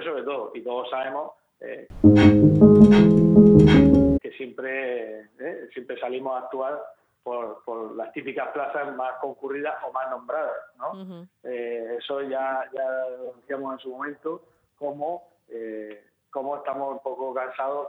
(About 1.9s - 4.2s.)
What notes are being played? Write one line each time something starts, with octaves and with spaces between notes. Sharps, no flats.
G#2
G#2
D#3
G#3
G#3
E3
E3
G#3
D#2
C#4
C#4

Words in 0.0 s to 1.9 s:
sobre todo, y todos sabemos eh,